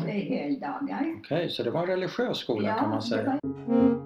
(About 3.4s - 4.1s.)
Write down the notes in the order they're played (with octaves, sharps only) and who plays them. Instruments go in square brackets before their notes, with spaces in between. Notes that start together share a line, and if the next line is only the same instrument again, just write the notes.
[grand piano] C#3
[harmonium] A#3 C4
[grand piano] C#3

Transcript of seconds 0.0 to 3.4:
heldagar. Okej, så det var en religiös skola ja, kan man det var säga?